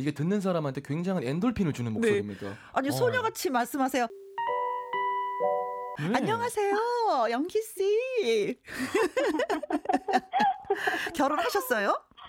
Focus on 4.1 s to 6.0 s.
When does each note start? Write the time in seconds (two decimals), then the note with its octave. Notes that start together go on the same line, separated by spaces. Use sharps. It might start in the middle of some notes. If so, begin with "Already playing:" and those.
Already playing: G4
4.38 A#5
4.47 B4 D5 F#5 B5
4.93 G4 B5
5.40 B4 D5 F#5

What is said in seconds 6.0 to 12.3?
네. 안녕하세요. 영기 씨. 결혼하셨어요?